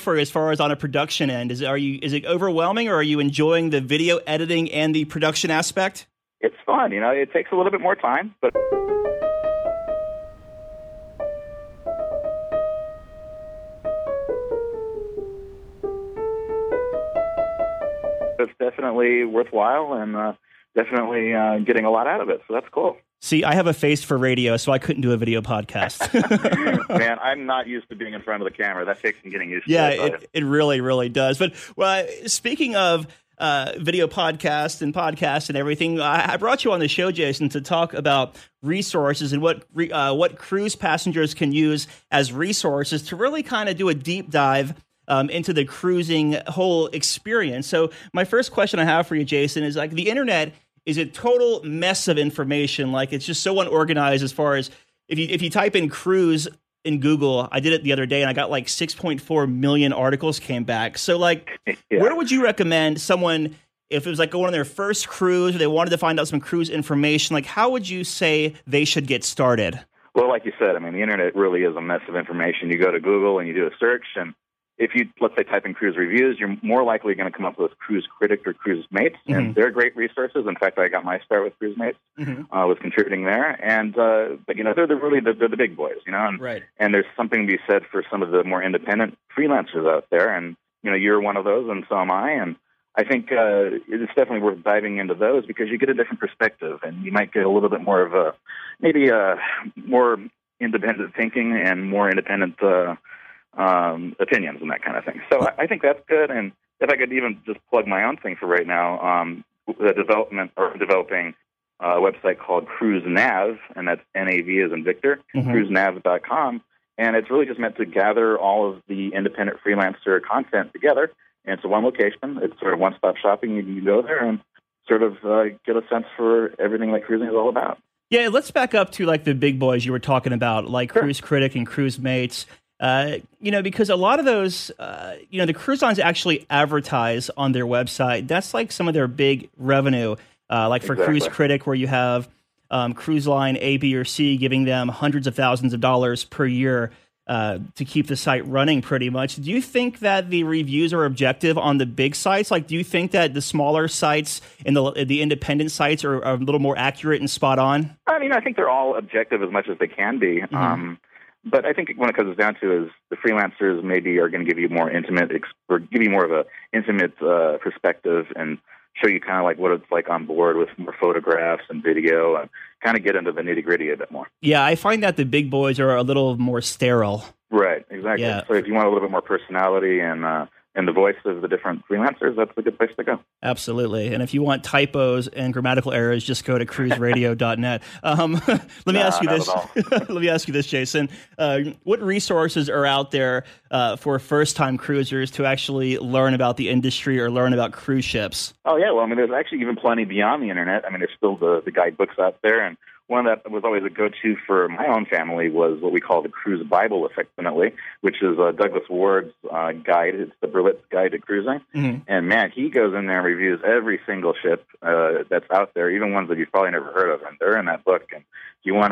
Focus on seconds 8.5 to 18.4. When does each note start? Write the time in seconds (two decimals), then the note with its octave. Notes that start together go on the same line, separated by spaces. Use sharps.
8.55 C5
8.72 G4
8.88 G#4
9.05 D5
9.22 D#5
9.44 D#5
9.65 E5
9.88 D#5
11.20 D5
11.86 E5
11.99 D#5
12.11 D5
12.24 D#5
12.52 D#5
13.85 D#5
14.07 C#5
14.29 B4
14.51 A#4
14.73 A4
14.95 G#4
15.17 G4
15.83 G4
16.16 A4
16.49 A4
16.72 B4
16.93 D#5
17.15 E5
17.37 E5
17.59 E5
17.81 D5
18.04 D5
18.21 D5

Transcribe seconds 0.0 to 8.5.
for you as far as on a production end? Is are you is it overwhelming or are you enjoying the video editing and the production aspect? It's fun. You know, it takes a little bit more time, but